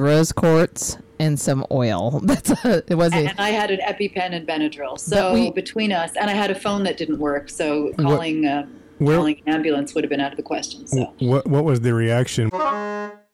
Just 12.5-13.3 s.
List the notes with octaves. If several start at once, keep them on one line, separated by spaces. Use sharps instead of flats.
F#3
D#4
C#4
G#3